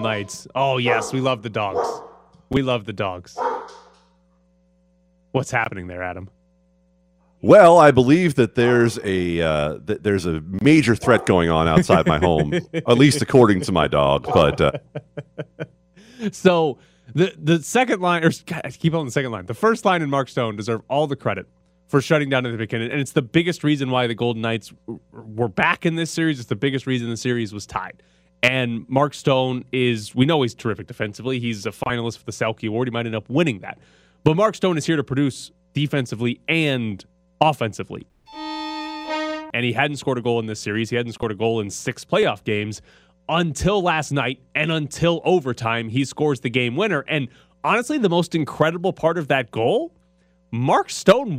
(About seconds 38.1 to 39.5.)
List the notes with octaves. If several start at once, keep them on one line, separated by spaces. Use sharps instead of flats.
D#4 A5
D#4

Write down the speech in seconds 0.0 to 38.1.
Knights. Oh yes, we love the dogs. We love the dogs. What's happening there, Adam? Well, I believe that there's a uh, that there's a major threat going on outside my home, at least according to my dog. But uh, So the the second line, or God, keep on the second line. The first line and Mark Stone deserve all the credit for shutting down Nathan MacKinnon, and it's the biggest reason why the Golden Knights were back in this series. It's the biggest reason the series was tied. And Mark Stone is, we know he's terrific defensively. He's a finalist for the Selke Award. He might end up winning that. But Mark Stone is here to produce defensively and offensively.